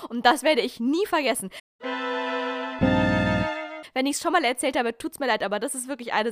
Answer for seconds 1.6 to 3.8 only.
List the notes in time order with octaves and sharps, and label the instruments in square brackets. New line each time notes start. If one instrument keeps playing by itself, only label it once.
[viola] C4 [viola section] B4 E5 A5
[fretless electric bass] A#1 G2 C4 [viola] D#4 F5 [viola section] A5